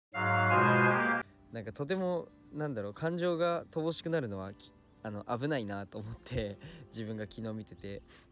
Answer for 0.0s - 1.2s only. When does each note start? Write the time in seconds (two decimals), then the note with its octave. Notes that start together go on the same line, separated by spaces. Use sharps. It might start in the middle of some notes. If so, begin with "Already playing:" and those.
0.14 G#2 F#3 F5
0.50 B2 G#3 F4 C5 G#5
0.89 A#3 G4